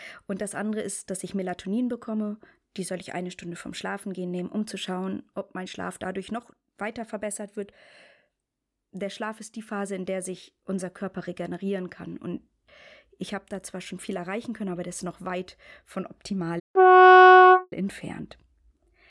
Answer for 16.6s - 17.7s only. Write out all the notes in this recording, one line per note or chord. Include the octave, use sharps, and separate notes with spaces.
F#4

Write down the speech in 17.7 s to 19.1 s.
entfernt.